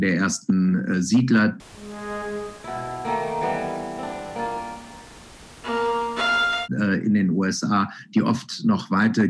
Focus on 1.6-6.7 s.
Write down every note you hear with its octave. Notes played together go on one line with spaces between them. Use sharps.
G#3
B2 E4
D#3 A3 A#3
E3 G3 B3
C4 D4
A#3 F4
A#3
F5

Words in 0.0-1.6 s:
der ersten äh, Siedler